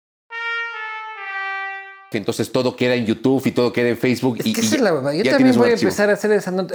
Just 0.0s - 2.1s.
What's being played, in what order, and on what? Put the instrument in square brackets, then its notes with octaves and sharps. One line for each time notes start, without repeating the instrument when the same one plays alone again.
[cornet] A#4
A4
G4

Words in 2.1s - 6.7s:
entonces todo queda en YouTube y todo queda en Facebook. Es y, que y esa es la verdad. Yo también voy a archivo. empezar a hacer esa nota.